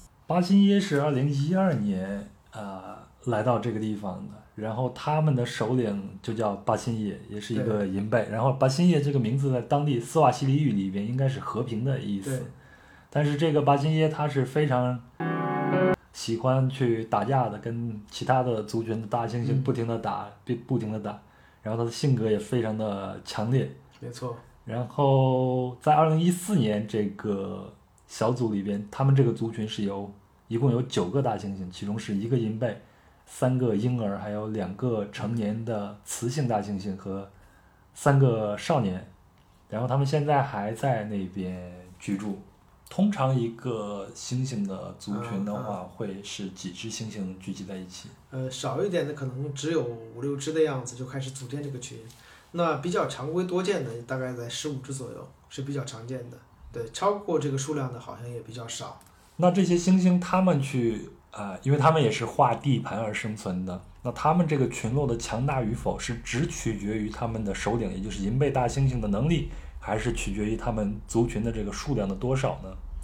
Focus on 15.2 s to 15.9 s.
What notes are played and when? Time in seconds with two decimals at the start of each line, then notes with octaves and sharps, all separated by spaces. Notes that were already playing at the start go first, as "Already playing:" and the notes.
Already playing: D3 E3 G3 C4 F#4
15.73 F#3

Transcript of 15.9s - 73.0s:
喜欢去打架的，跟其他的族群的大猩猩嗯不停的打，不不停的打，然后他的性格也非常的强烈。没错，然后在二零一四年这个小组里边，他们这个族群是由一共有九个大猩猩，其中是一个银贝，三个婴儿，还有两个成年的雌性大猩猩和三个少年。然后他们现在还在那边居住。通常一个猩猩的族群的话，会是几只猩猩聚集在一起。呃，少一点的可能只有五六只的样子，就开始组建这个群。那比较常规多见的，大概在十五只左右是比较常见的。对，超过这个数量的好像也比较少。那这些猩猩，他们去啊、呃因为他们也是划地盘而生存的。那他们这个群落的强大与否，是只取决于他们的首领，也就是银背大猩猩的能力，还是取决于他们族群的这个数量的多少呢？